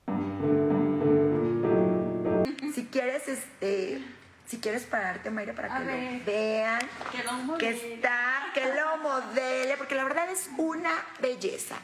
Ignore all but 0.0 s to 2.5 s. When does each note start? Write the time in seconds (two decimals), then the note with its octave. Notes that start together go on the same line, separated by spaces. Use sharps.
0.08 G2
0.40 D3 A3
0.70 G2
1.00 D3 A3
1.32 A#2
1.63 F#3 A3 D#4 G4
1.93 A#2
2.25 F#3 A3 D#4 G4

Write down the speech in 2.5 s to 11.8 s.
si quieres, este, si quieres pararte, Mayra, para que lo vean, que, lo que está, que lo modele, porque la verdad es una belleza.